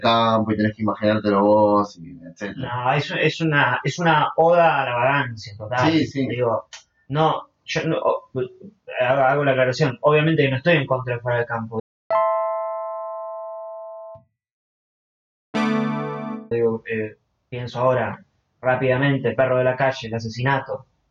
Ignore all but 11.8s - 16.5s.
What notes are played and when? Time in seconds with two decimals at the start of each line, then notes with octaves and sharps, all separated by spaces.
12.11 E5 A5 C6
15.54 D3 A3 B3 D6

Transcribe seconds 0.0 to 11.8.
campo y tenés que imaginártelo vos, y etcétera. No, es, es una es una oda a la vagancia total. Sí, sí. Digo, no, yo no, hago, la aclaración. Obviamente que no estoy en contra del fuera de campo.